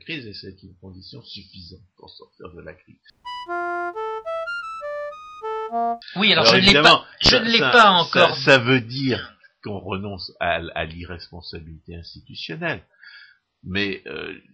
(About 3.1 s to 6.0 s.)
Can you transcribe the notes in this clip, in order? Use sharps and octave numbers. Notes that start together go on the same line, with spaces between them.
B5
F4
A4
E5
F6
E6
D5
D#6
A4
A#3